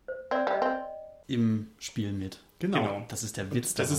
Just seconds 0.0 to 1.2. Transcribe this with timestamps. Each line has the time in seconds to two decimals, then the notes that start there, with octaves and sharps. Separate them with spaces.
0.08 C5
0.31 C4 D5
0.47 G3
0.54 D#5
0.62 C4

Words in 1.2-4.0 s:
im Spiel mit. Genau. Das ist der Witz. Das daran.